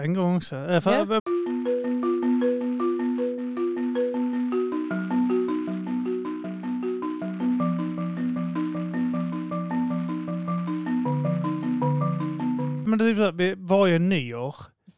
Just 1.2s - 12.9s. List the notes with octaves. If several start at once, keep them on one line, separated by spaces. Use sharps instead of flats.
F4
B3
B4
B3
F4
B3
B4
B3
F4
B3
B4
B3
F4
B3
B4
B3
B3
F#4
D#4
F#3
B3
F#4
D#4
F#3
B3
F#4
D#4
F#3
B3
F#4
D#4
F#3
B3
F3
D#4
F3
B3
F3
D#4
F3
B3
F3
D#4
F3
B3
F3
D#4
F3
F3
D#4
B3
D3
F3
D#4
B3
D3
F3
D#4
B3
D3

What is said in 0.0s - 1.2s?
en gång också. Eh, För, Ja.